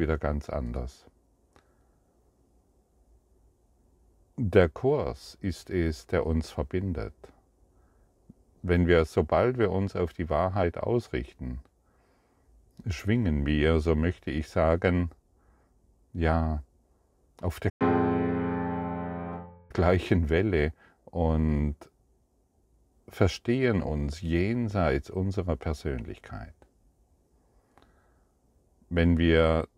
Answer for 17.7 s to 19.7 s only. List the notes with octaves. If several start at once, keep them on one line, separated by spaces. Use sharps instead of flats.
F2 A2 F3 G#3 C4